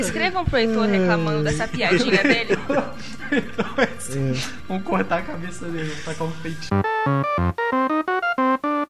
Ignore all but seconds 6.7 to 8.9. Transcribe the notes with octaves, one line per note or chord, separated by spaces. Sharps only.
G2
A4
C#3
D5
F2
A#4
C4
D#4
F#4
F5
C4
D4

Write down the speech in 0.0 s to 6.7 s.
escrevam pro Heitor reclamando dessa piadinha dele. Vamos cortar a cabeça dele, vamos tacar um feitiço.